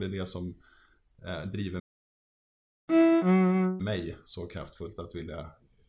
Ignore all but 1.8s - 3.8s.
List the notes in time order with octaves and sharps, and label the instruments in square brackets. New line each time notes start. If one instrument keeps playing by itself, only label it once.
[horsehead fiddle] E4
F#3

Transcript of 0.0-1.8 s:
det är det som driver